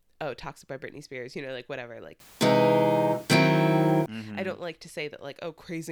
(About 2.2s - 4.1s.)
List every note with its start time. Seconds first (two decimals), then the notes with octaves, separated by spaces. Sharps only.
2.41 C3 E3 G#3 D#4
3.30 D#3 F#3 C4 E4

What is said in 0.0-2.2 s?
oh, Toxic by Britney Spears, you know, like whatever. Like,